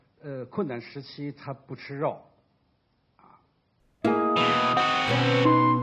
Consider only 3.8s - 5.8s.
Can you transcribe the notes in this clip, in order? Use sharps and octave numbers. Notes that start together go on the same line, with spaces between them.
A#3 E4 G#4 D#5
B2 E3
C4 F#4 F#5
B2 B3 C#4
D#4 B4 C6